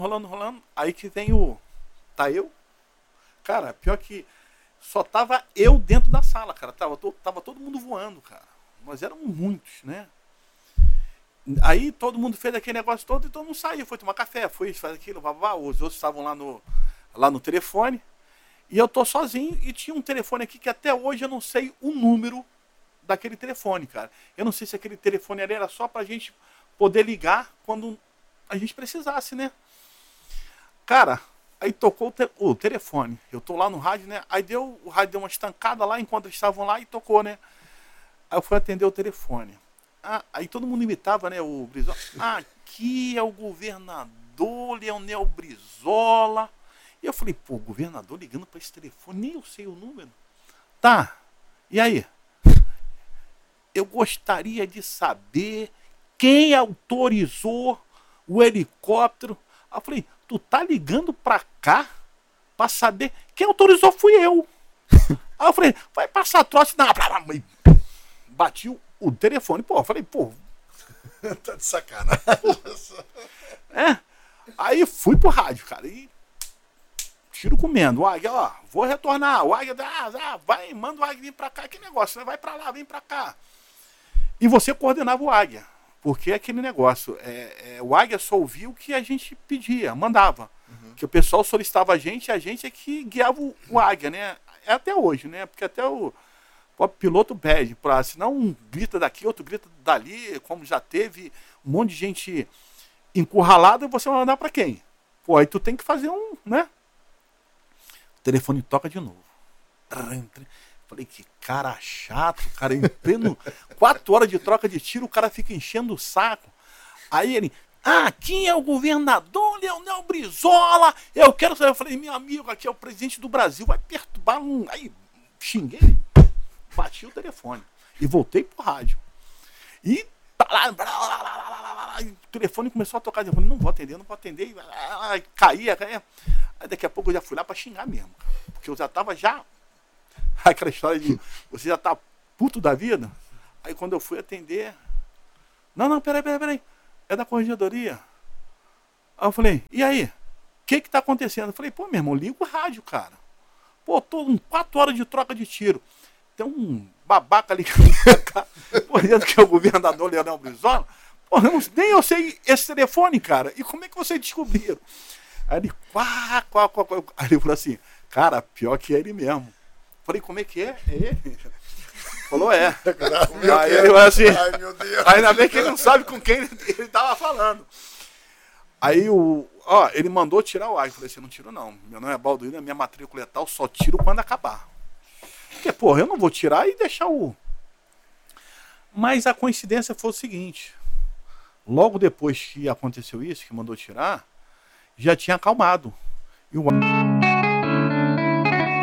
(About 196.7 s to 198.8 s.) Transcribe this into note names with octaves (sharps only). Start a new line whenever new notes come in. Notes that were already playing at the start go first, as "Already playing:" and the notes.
Already playing: C#3 G#3 C#4
A4
F#4
G#4
D3 A3 C#4 E4
D4
E4
G#4
F#4
E4
F#4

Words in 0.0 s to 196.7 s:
rolando, rolando. Aí que vem o. Tá eu. Cara, pior que só tava eu dentro da sala, cara. Tava, to- tava todo mundo voando, cara. Nós éramos muitos, né? Aí todo mundo fez aquele negócio todo e todo mundo saiu, foi tomar café, foi isso, faz aquilo, babá. Os outros estavam lá no, lá no telefone. E eu tô sozinho e tinha um telefone aqui que até hoje eu não sei o número daquele telefone, cara. Eu não sei se aquele telefone ali era só pra gente poder ligar quando a gente precisasse, né? Cara, aí tocou o, te- o telefone. Eu tô lá no rádio, né? Aí deu, o rádio deu uma estancada lá enquanto eles estavam lá e tocou, né? Aí eu fui atender o telefone. Ah, aí todo mundo imitava, né? O Brizola. Aqui é o governador Leonel Brizola. E eu falei, pô, governador ligando para esse telefone, nem eu sei o número. Tá, e aí? Eu gostaria de saber quem autorizou o helicóptero. Aí eu falei, tu tá ligando pra cá pra saber quem autorizou fui eu. Aí eu falei, vai passar troço na. Bati o telefone, pô, eu falei, pô, tá de sacanagem. é. Aí fui pro rádio, cara, e tiro comendo. O Águia, ó, vou retornar. O Águia, ah, ah, vai, manda o Águia vir pra cá. Que negócio, né? Vai pra lá, vem pra cá. E você coordenava o Águia. Porque é aquele negócio, é, é, o Águia só ouvia o que a gente pedia, mandava. Uhum. Que o pessoal solicitava a gente, a gente é que guiava o, o Águia, né? É até hoje, né? Porque até o, o piloto pede, pra, senão um grita daqui, outro grita dali, como já teve um monte de gente encurralada, você vai mandar para quem? Pô, aí tu tem que fazer um, né? O telefone toca de novo. Falei, que cara chato, cara, em pleno quatro horas de troca de tiro, o cara fica enchendo o saco. Aí ele, ah, quem é o governador Leonel Brizola? Eu quero saber. Eu falei, meu amigo, aqui é o presidente do Brasil, vai perturbar um. Aí xinguei, bati o telefone e voltei pro rádio. E o telefone começou a tocar. Eu falei, não vou atender, não vou atender. Caía, caía. Aí daqui a pouco eu já fui lá para xingar mesmo. Porque eu já tava já Aquela história de você já tá puto da vida. Aí quando eu fui atender. Não, não, peraí, peraí, peraí. É da corregedoria. Aí eu falei, e aí? O que que tá acontecendo? Eu falei, pô, meu irmão, liga o rádio, cara. Pô, tô em quatro horas de troca de tiro. Tem um babaca ali dizendo que é o governador Leonel Brizola. Não, nem eu sei esse telefone, cara. E como é que vocês descobriram? Aí ele, quá, quá, quá, quá. Aí ele falou assim, cara, pior que é ele mesmo. Falei, como é que é? É ele? Falou, é. aí ele vai assim. Ai, meu Deus. Ainda bem que ele não sabe com quem ele, tava falando. Aí o. Ó, ele mandou tirar o ar. Eu falei assim, não tiro não. Meu nome é Balduino, a minha matrícula é tal, só tiro quando acabar. Porque, porra, eu não vou tirar e deixar o. Mas a coincidência foi o seguinte. Logo depois que aconteceu isso, que mandou tirar, já tinha acalmado. E o